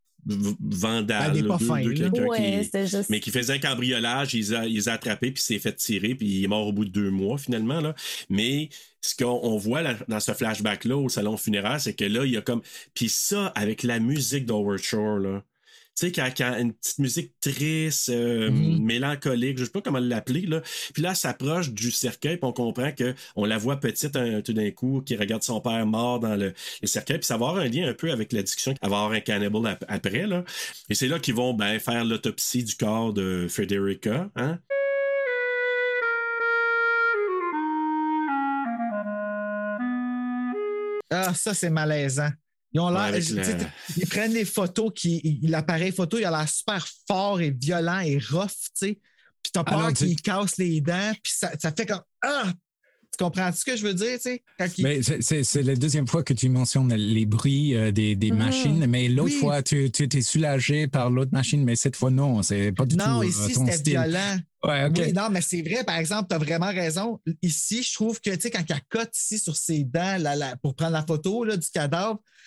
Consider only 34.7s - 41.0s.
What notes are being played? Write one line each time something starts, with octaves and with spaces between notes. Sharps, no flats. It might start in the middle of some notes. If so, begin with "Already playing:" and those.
Already playing: C#5
B4
A#4
A#4
G#4
F#4
F4
D#4
C#4
A#3
A#3
G#3
G#3
B3
G#4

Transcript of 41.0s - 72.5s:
Ah, ça, c'est malaisant. Ils ont l'air. La- Ils prennent les photos qui. il- L'appareil photo, il a l'air super fort et violent et rough, tu sais. Puis t'as peur Alors, tu- qu'il casse les dents, puis ça, ça fait comme. Ah! Tu comprends ce que je veux dire, tu sais? Il- c'est- la deuxième fois que tu mentionnes les bruits euh, des, des Mhm. machines, mais l'autre Oui. fois, tu tu étais soulagé par l'autre machine, mais cette fois, non, c'est pas du non, tout euh, ici, ton c'était style. violent. Ouais, OK. Oui, non, mais c'est vrai, par exemple, tu as vraiment raison. Ici, je trouve que, tu sais, quand il cote ici sur ses dents là, là, pour prendre la photo là, du cadavre,